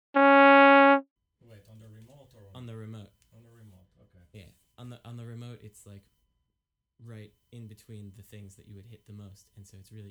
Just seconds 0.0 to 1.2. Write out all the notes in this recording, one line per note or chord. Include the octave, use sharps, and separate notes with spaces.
C#4